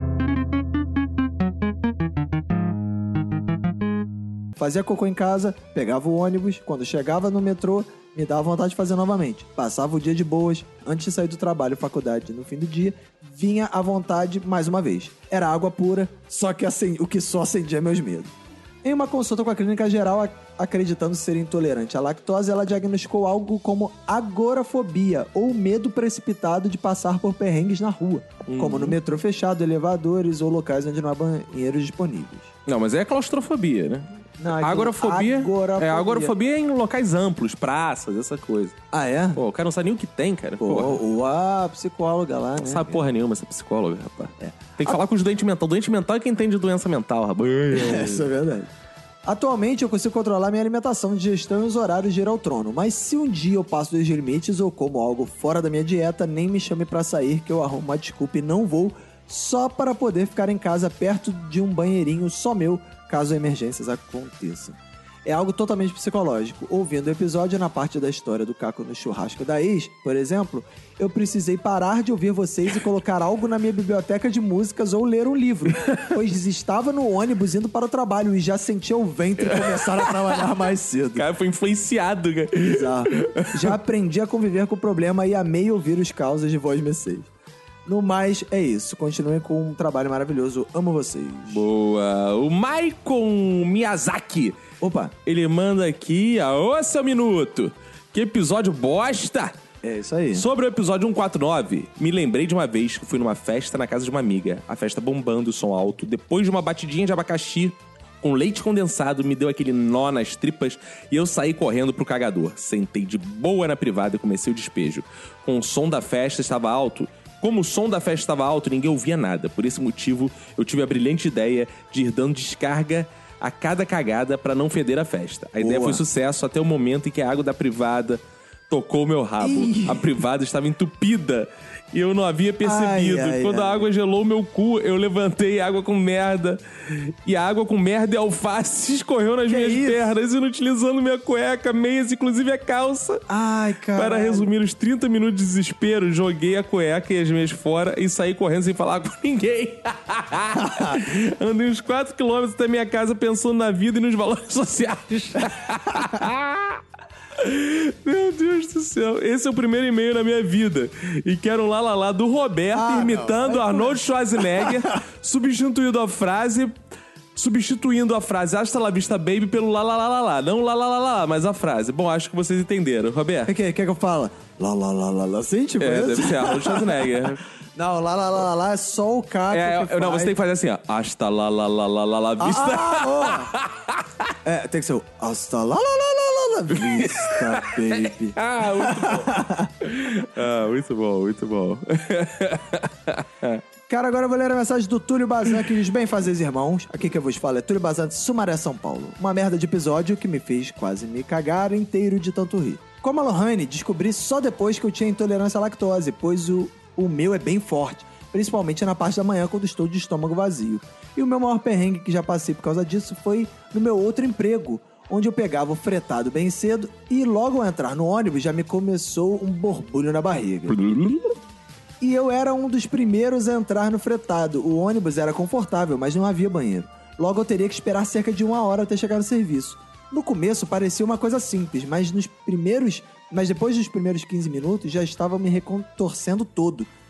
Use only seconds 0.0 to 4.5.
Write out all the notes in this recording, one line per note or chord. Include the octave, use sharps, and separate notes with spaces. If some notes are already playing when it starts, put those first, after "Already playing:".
Already playing: E2 C3
C4
C#4
C4
C#4
D4
C#4
C4
F#3
G#3
A#3
E3
D3
D#3
G#2 F3
D#3
D#3
E3
F3
G#3